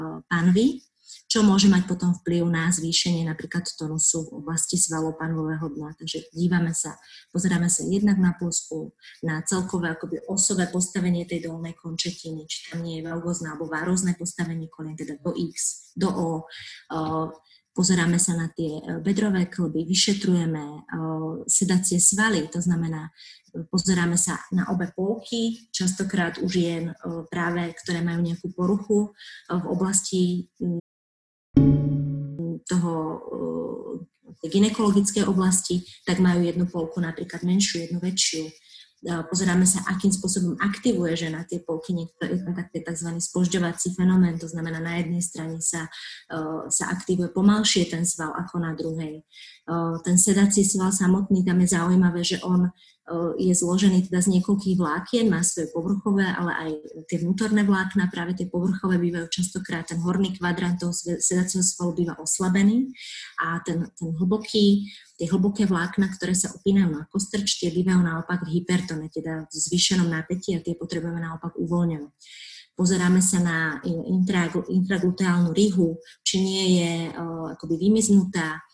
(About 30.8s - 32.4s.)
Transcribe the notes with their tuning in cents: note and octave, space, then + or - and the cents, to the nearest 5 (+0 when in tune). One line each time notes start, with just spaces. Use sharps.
D3 -15 C#4 +0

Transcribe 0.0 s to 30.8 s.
pánvy, čo môže mať potom vplyv na zvýšenie napríklad tonusu v oblasti svalov panvového dna. Takže dívame sa, pozeráme sa jednak na plusku, na celkové akoby osové postavenie tej dolnej končetiny, či tam nie je valgozné alebo várózne postavenie kolien, teda do X, do O. Pozeráme sa na tie bedrové klby, vyšetrujeme sedacie svaly, to znamená, pozeráme sa na obe polky, častokrát u žien práve, ktoré majú nejakú poruchu v oblasti